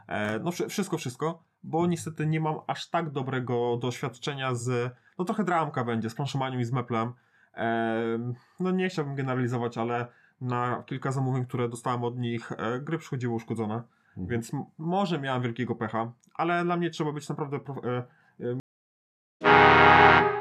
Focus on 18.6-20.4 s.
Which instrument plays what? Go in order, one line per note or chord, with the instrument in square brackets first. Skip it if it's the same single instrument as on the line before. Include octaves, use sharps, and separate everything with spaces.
[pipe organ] F2 B2 D#3 [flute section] G4 G#4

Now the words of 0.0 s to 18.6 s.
no wszy- wszystko, wszystko, bo niestety nie mam aż tak dobrego doświadczenia z, no trochę dramka będzie, z planszowaniem i z meplem. No nie chciałbym generalizować, ale na kilka zamówień, które dostałem od nich, gry przychodziły uszkodzone. Więc m- może miałem wielkiego pecha, ale dla mnie trzeba być naprawdę.